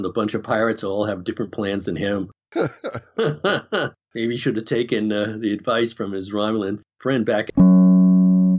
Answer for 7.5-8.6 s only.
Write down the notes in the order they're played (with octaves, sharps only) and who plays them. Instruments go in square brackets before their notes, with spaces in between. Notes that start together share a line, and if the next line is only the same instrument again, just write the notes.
[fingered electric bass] F#3 C#4